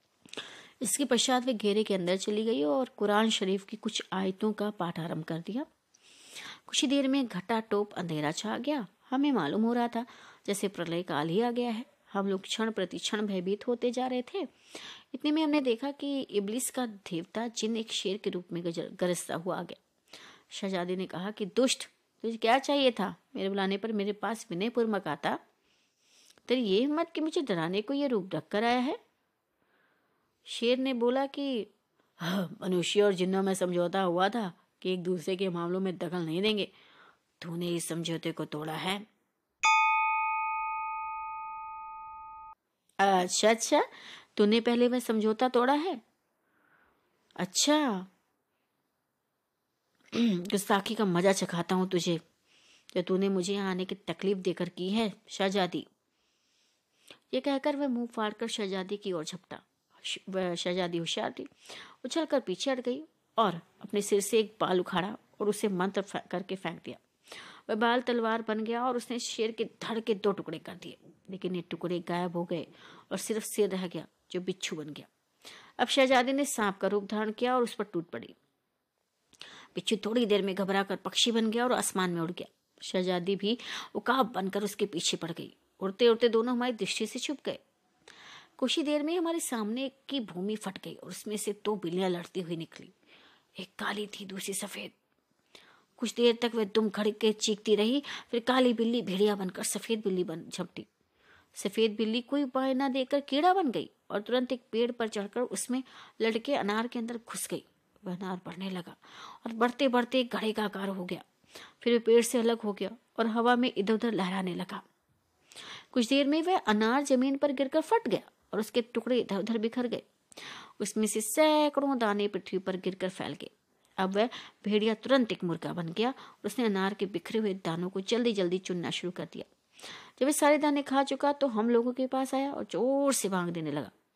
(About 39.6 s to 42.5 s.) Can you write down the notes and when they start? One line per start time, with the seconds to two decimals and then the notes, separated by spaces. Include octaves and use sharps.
39.63 A5 D#6 C#7 D#7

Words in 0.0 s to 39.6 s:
इसके पश्चात वे घेरे के अंदर चली गई और कुरान शरीफ की कुछ आयतों का पाठ आरंभ कर दिया। कुछ ही देर में घटा टोप अंधेरा छा गया। हमें मालूम हो रहा था जैसे प्रलय काल ही आ गया है। हम लोग क्षण प्रति क्षण भयभीत होते जा रहे थे। इतने में हमने देखा कि इबलिस का देवता जिन एक शेर के रूप में गरजता हुआ आ गया शहजादी ने कहा कि दुष्ट तुझे क्या चाहिए था? मेरे बुलाने पर मेरे पास विनयपूर्वक आता तेरी ये हिम्मत कि मुझे डराने को यह रूप ढक कर आया है? शेर ने बोला कि हाँ, मनुष्य और जिन्नों में समझौता हुआ था कि एक दूसरे के मामलों में दखल नहीं देंगे। तूने इस समझौते को तोड़ा है।